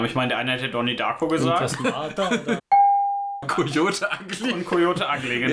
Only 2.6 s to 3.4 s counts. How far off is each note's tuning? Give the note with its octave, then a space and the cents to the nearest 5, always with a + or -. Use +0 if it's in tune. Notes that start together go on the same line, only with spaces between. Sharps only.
G5 +40